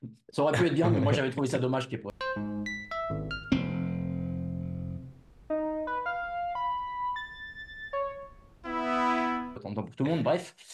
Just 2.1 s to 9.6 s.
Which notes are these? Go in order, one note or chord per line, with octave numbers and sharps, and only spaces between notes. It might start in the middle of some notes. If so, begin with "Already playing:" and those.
C5
G#2
B6
E5
G#1
F6
F1 C4
D#4
B4
F5
B5
A6
C#5
B3 E4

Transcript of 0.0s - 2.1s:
Ça aurait pu être bien, mais moi j'avais trouvé ça dommage qu'il n'y ait pas